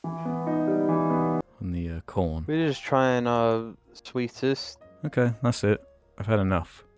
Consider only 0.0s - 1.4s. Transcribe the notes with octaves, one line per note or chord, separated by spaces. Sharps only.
E3
B3
D#4
G3
E3
B3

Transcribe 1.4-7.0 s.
on the uh, corn. We're just trying our sweetest. Okay, that's it. I've had enough.